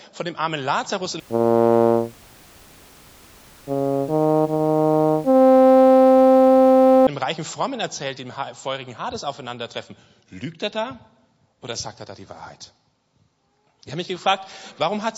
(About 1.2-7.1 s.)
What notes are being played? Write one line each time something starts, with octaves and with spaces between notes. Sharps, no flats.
A#2
C#3
D#3
D#3
C4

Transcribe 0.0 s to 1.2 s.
von dem armen Lazarus und